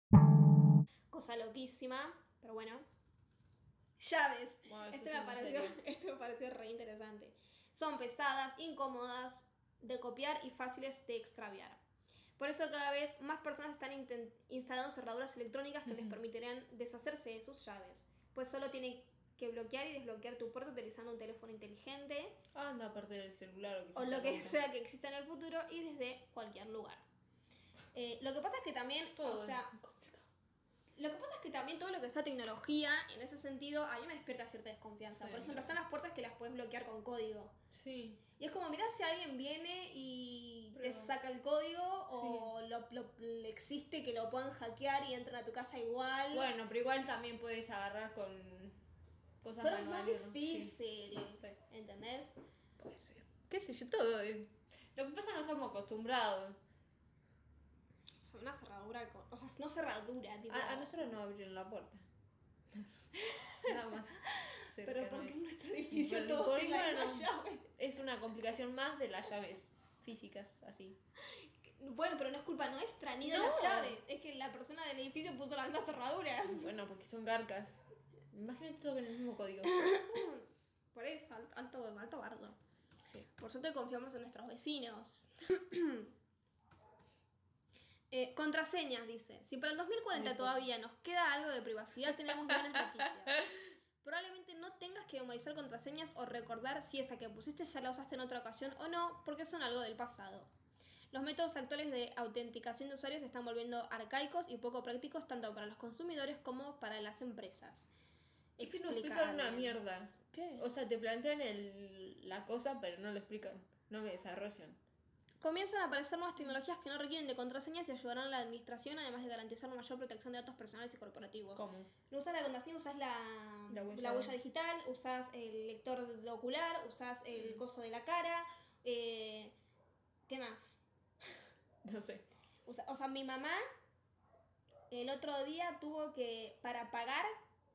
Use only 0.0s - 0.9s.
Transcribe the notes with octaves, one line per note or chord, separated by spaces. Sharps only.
D3 E3 G3 G#3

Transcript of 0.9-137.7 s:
cosa loquísima, pero bueno. Llaves. Bueno, este, sí me pareció, este me pareció re interesante. Son pesadas, incómodas de copiar y fáciles de extraviar. Por eso cada vez más personas están instalando cerraduras electrónicas que les permitirán deshacerse de sus llaves, pues solo tienen que bloquear y desbloquear tu puerta utilizando un teléfono inteligente Anda a perder el celular o que o lo que sea que exista en el futuro y desde cualquier lugar. Eh, lo que pasa es que también, Todo o sea, lo que pasa es que también todo lo que sea tecnología, en ese sentido, a mí me despierta cierta desconfianza. Sí, Por ejemplo, están las puertas que las puedes bloquear con código. Sí. Y es como, mira si alguien viene y te saca el código o lo, lo- existe que lo puedan hackear y entran a tu casa igual. Bueno, pero igual también puedes agarrar con cosas pero es más difícil, Sí. ¿entendés? Puede ser. ¿Qué sé yo? Todo. Lo que pasa es que no estamos acostumbrados. O sea, una cerradura, con- o sea, no cerradura, tipo... A, a nosotros no abrieron la puerta. Nada más. pero porque es. en nuestro edificio Bueno, todos bueno. misma llave. Es una complicación más de las llaves físicas, así. Bueno, pero no es culpa nuestra, ni de No. las llaves. Es que la persona del edificio puso las mismas cerraduras. Bueno, porque son garcas. Imagínate todo con el mismo código. Por eso, alto, alto, alto bardo. Sí. Por suerte confiamos en nuestros vecinos. Eh, contraseñas, dice. Si para el 2040 Ay, todavía nos queda algo de privacidad, tenemos buenas noticias. Probablemente no tengas que memorizar contraseñas o recordar si esa que pusiste ya la usaste en otra ocasión o no, porque son algo del pasado. Los métodos actuales de autenticación de usuarios se están volviendo arcaicos y poco prácticos tanto para los consumidores como para las empresas. Es que no Explica explican una mierda. ¿Qué? O sea, te plantean el, la cosa, pero no lo explican. No me desarrollan. Comienzan a aparecer nuevas tecnologías que no requieren de contraseñas y ayudarán a la administración, además de garantizar una mayor protección de datos personales y corporativos. ¿Cómo? No usas la contraseña, usas la, La huella. la huella digital, usas el lector de ocular, usas el coso de la cara. eh, ¿Qué más? No sé. Usa- o sea, mi mamá el otro día tuvo que, para pagar,